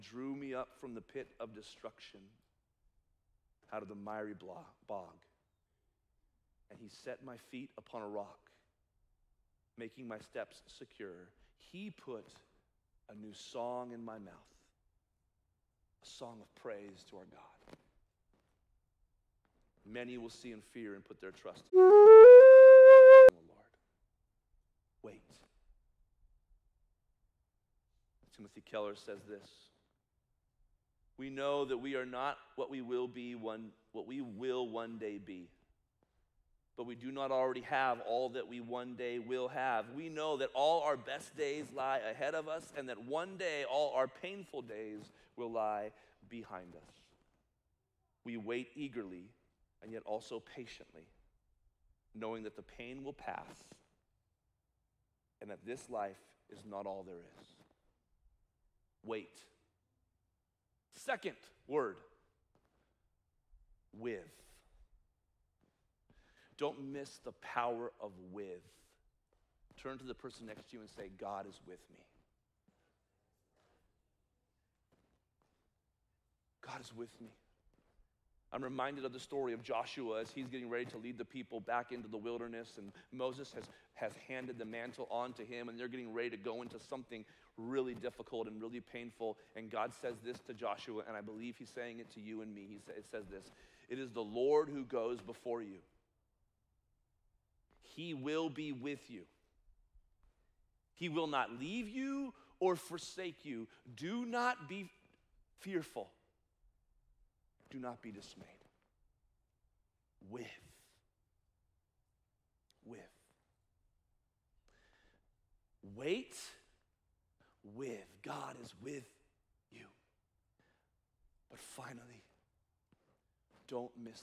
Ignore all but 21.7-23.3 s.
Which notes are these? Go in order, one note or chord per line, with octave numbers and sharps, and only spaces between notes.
F#4
G#4
A4
B4
C5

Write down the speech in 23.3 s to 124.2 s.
in the Lord. Wait. Timothy Keller says this. We know that we are not what we will be one what we will one day be. But we do not already have all that we one day will have. We know that all our best days lie ahead of us and that one day all our painful days will lie behind us. We wait eagerly and yet also patiently, knowing that the pain will pass and that this life is not all there is wait. Second word, with. Don't miss the power of with. Turn to the person next to you and say, God is with me. God is with me. I'm reminded of the story of Joshua as he's getting ready to lead the people back into the wilderness, and Moses has, has handed the mantle on to him, and they're getting ready to go into something really difficult and really painful. And God says this to Joshua, and I believe he's saying it to you and me. He sa- it says this It is the Lord who goes before you, He will be with you. He will not leave you or forsake you. Do not be fearful. Do not be dismayed. With. With. Wait with. God is with you. But finally, don't miss